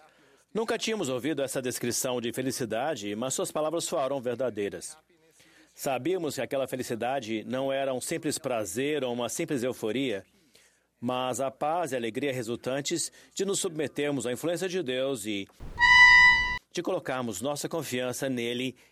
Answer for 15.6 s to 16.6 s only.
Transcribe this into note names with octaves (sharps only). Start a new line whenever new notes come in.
A#5 B5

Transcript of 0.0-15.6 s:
Nunca tínhamos ouvido essa descrição de felicidade, mas suas palavras soaram verdadeiras. Sabíamos que aquela felicidade não era um simples prazer ou uma simples euforia, mas a paz e a alegria resultantes de nos submetermos à influência de Deus e